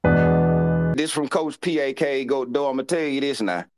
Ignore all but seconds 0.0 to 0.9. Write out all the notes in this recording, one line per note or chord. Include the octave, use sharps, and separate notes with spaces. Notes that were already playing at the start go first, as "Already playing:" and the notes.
E2 B2 G#3 B3 D4 B4